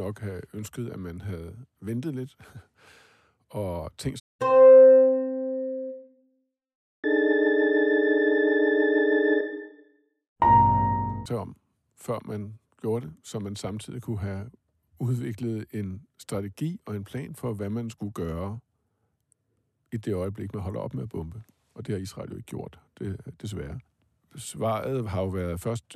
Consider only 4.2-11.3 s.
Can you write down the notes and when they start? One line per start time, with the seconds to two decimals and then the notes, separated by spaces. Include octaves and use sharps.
4.41 C4 C5
7.04 D4 D#4 G#4 A4 A6
10.42 A1 G2 B2 A#5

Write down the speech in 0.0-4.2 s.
nok have ønsket, at man havde ventet lidt og tænkt